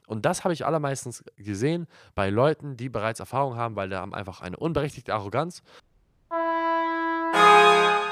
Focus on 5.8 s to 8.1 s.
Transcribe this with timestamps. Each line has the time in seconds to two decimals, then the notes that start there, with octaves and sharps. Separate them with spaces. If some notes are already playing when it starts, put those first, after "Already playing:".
6.33 E4
7.34 F3 G#3 G#5 D#6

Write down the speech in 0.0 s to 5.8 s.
Und das habe ich allermeistens gesehen bei Leuten, die bereits Erfahrung haben, weil da haben einfach eine unberechtigte Arroganz